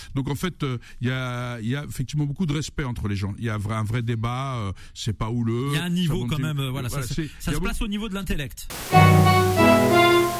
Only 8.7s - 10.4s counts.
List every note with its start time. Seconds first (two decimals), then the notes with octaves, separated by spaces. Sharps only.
8.92 G2 D#3 F#3 F#4 F#5
9.25 F#4 F#5
9.58 B2 G#3 E4 E5
9.92 F4 F5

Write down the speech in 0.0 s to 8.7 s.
Donc en fait, euh, il y a il y a effectivement beaucoup de respect entre les gens. Il y a un vrai, un vrai débat. euh, c'est pas houleux. Il y a un niveau quand même, euh, voilà, ça, se- ça place au niveau de l'intellect.